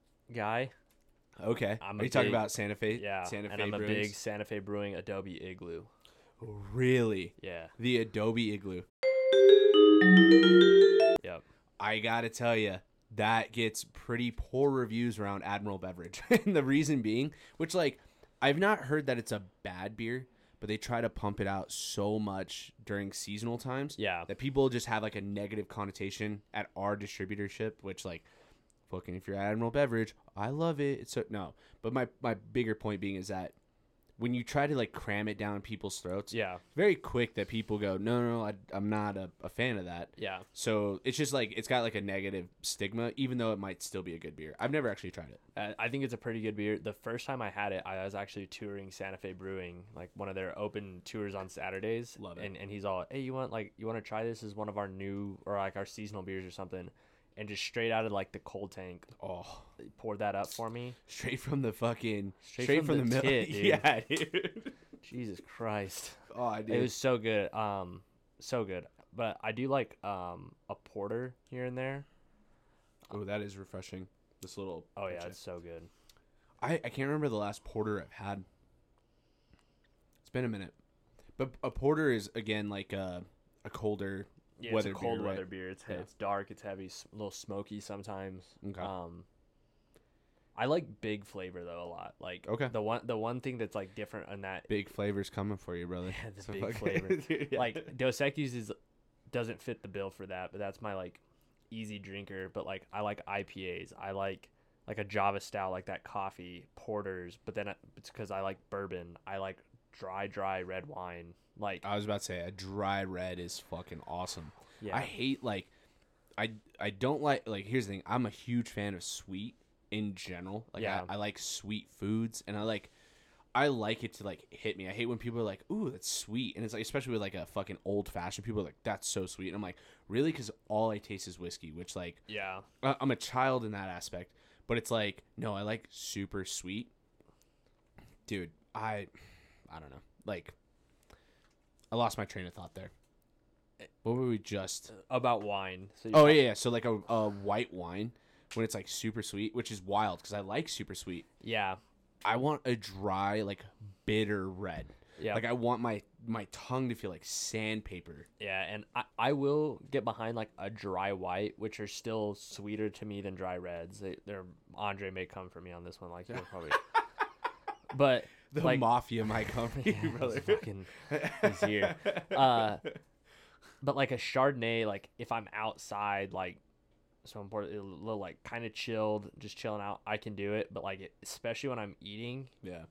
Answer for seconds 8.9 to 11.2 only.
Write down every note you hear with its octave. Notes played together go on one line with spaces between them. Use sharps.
C5
G4
G#4
D#4
F#3
E4
A#4
F4
G4
A4
E5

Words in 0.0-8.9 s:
guy. Okay, I'm are you talking about Santa Fe? Yeah, Santa Fe and I'm a big Santa Fe Brewing Adobe Igloo. Really? Yeah. The Adobe Igloo.